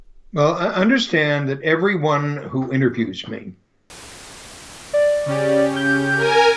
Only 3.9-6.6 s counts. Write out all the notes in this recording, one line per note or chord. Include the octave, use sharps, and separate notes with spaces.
D5
C#3 C#4 G4
G6
A#4 G#5